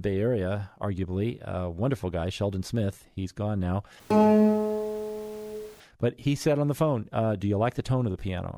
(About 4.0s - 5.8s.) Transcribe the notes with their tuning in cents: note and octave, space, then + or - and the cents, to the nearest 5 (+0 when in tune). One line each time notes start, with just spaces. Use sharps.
G#3 +45